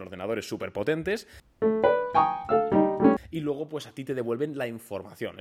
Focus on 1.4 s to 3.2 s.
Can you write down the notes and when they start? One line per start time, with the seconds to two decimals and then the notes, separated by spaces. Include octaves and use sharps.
1.62 A3
1.84 B4 D5
2.14 G5 G#5 A#5 C#6 D#6
2.49 A4 F5 E6
2.72 G3 D#4
3.00 G3 A3 C#4